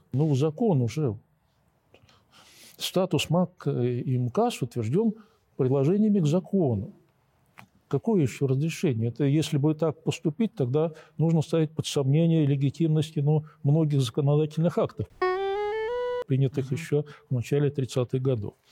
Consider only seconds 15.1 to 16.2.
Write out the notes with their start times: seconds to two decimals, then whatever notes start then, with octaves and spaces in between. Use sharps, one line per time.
15.22 F#4
15.38 G4
15.56 G#4
15.72 A4
15.89 B4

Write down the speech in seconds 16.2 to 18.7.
принятых угу. еще в начале 30-х годов.